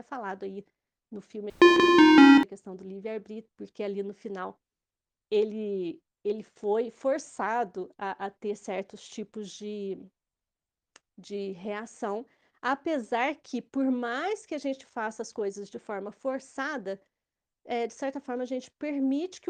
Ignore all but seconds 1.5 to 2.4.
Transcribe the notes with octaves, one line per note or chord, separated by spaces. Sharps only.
F4
F4
D#4
C#4